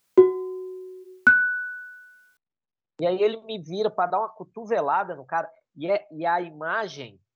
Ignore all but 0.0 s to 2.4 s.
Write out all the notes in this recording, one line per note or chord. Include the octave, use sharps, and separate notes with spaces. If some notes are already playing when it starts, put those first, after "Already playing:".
F#4
F#6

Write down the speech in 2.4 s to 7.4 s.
E aí ele me vira para dar uma cotovelada no cara. E, é, e a imagem